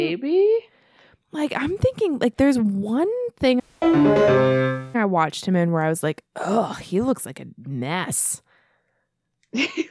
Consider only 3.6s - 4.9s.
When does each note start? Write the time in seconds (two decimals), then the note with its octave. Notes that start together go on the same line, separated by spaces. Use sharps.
3.82 E4
3.93 D3
4.05 G#3
4.16 G#3
4.27 C3